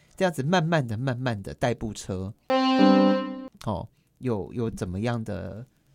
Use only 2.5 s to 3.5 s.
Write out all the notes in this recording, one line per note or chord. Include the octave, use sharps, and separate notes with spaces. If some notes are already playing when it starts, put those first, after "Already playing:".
Already playing: C4
G3 B3 D4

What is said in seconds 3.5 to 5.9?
哦，有有怎么样的